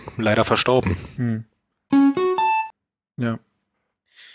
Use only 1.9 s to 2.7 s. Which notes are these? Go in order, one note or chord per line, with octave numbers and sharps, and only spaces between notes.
C#4
F#4
A5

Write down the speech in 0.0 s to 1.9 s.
leider verstorben. Hm.